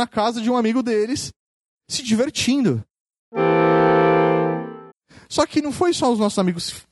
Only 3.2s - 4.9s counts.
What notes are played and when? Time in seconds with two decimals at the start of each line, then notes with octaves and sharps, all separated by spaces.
3.35 E3 A#3 C4 G4 A4